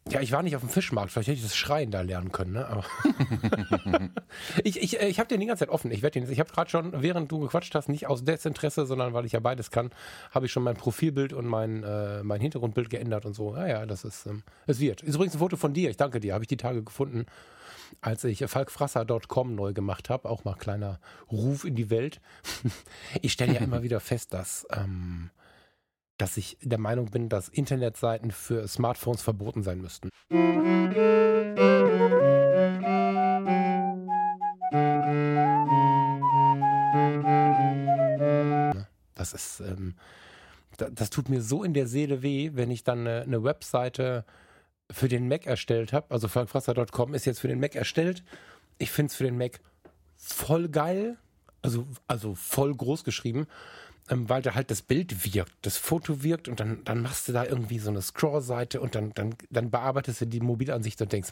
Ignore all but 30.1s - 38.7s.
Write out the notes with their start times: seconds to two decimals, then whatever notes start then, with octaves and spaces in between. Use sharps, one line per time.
30.31 F3 E4
30.55 D#4
30.63 F#3 E4
30.94 G#3 A4
31.58 G3 B4
31.68 C5
31.79 B4
31.88 F#3 A4
31.99 A#4
32.10 B4
32.20 C#3 C#5
32.52 F#3
32.83 G3 F5
32.91 F#5
32.98 F5
33.15 F#5
33.46 F#3 G5
34.09 G#5
34.41 G#5
34.62 F#5
34.72 D3 F#5
35.04 D3
35.36 F#5
35.45 G#5
35.56 A5
35.67 C#3 A#5
36.22 B5
36.30 C#3 A#5
36.62 G#5
36.92 D3
37.24 D3 G5
37.56 C#3
37.87 F5
37.97 E5
38.08 D#5
38.19 D3 D5
38.50 F#5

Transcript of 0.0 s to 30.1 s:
Ja, ich war nicht auf dem Fischmarkt. Vielleicht hätte ich das Schreien da lernen können. Ne? Aber ich ich, äh, ich habe den die ganze Zeit offen. Ich werde den. Ich habe gerade schon, während du gequatscht hast, nicht aus Desinteresse, sondern weil ich ja beides kann, habe ich schon mein Profilbild und mein äh, mein Hintergrundbild geändert und so. Ja, ja, das ist ähm, es wird. Ist übrigens ein Foto von dir. Ich danke dir. Habe ich die Tage gefunden, als ich falkfrasser.com neu gemacht habe. Auch mal kleiner Ruf in die Welt. ich stelle ja immer wieder fest, dass ähm, dass ich der Meinung bin, dass Internetseiten für Smartphones verboten sein müssten.